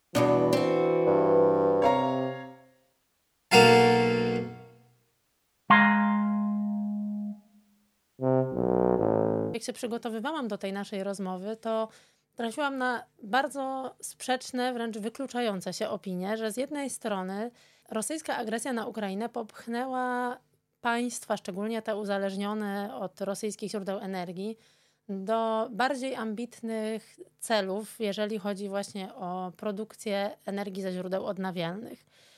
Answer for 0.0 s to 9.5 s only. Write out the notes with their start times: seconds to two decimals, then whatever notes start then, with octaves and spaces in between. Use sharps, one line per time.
0.15 E2 G2 B2 E3 D4
0.53 C4 F#4
1.07 G2
1.82 C3 C#5 F5 A#5
3.52 B1 A#3 F#4 F5 A5
5.70 G#3 F5 G#5 A#5 C6
8.21 C3
8.53 B1
8.99 A1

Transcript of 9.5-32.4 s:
Jak się przygotowywałam do tej naszej rozmowy, to trafiłam na bardzo sprzeczne, wręcz wykluczające się opinie, że z jednej strony rosyjska agresja na Ukrainę popchnęła państwa, szczególnie te uzależnione od rosyjskich źródeł energii, do bardziej ambitnych celów, jeżeli chodzi właśnie o produkcję energii ze źródeł odnawialnych.